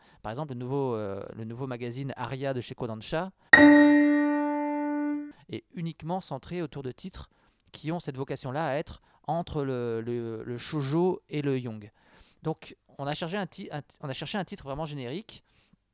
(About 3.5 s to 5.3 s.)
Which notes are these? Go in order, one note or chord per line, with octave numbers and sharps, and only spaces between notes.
D4 A#6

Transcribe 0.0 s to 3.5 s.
Par exemple, le nouveau, euh, le nouveau magazine Aria de chez Kodansha